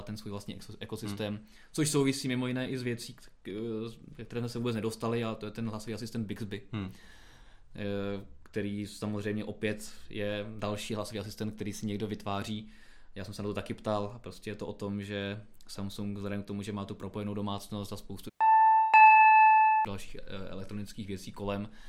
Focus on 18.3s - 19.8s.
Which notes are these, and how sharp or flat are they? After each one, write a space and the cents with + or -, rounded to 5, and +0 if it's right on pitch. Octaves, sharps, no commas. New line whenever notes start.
A5 +5
A5 -15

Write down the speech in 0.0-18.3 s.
ten svůj vlastní ekosystém, hmm. což souvisí mimo jiné i s věcí, které jsme se vůbec nedostali, a to je ten hlasový asistent Bixby. Hmm e, který samozřejmě opět je další hlasový asistent, který si někdo vytváří já jsem se na to taky ptal a prostě je to o tom, že Samsung vzhledem k tomu, že má tu propojenou domácnost a spoustu